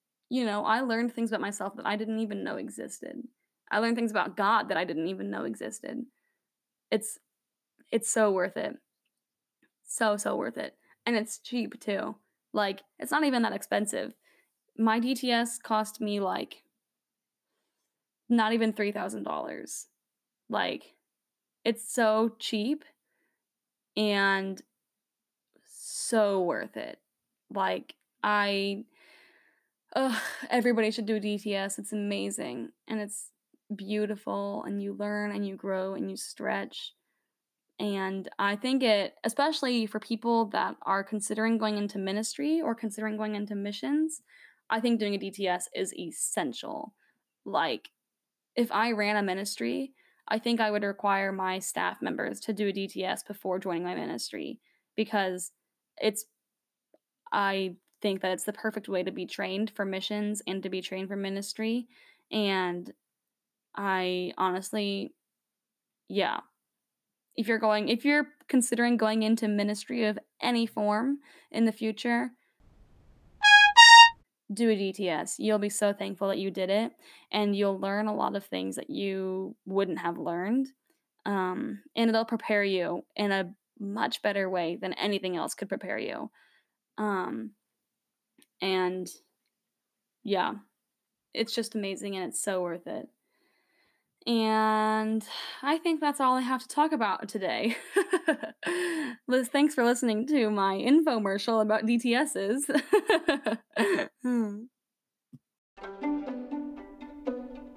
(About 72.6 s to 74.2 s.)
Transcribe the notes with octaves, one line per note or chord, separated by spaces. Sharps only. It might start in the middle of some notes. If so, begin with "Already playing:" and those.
G#5
A#5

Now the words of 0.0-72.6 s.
You know, I learned things about myself that I didn't even know existed. I learned things about God that I didn't even know existed. It's it's so worth it. So so worth it. And it's cheap too. Like it's not even that expensive. My DTS cost me like not even $3,000. Like it's so cheap and so worth it. Like I ugh, everybody should do DTS. It's amazing and it's beautiful and you learn and you grow and you stretch. And I think it, especially for people that are considering going into ministry or considering going into missions, I think doing a DTS is essential. Like, if I ran a ministry, I think I would require my staff members to do a DTS before joining my ministry because it's, I think that it's the perfect way to be trained for missions and to be trained for ministry. And I honestly, yeah. If you're going, if you're considering going into ministry of any form in the future,